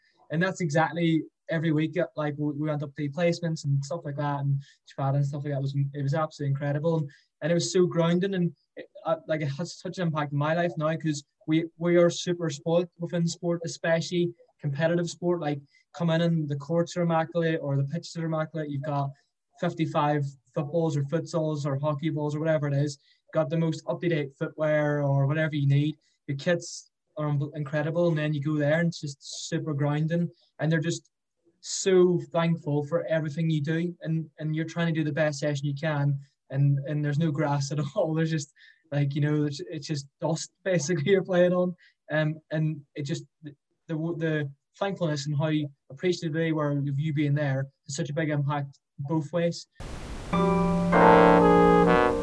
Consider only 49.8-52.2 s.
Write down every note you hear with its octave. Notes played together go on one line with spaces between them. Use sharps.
F3 G3 D6
A2 A#3 D4 C5
G#4
B2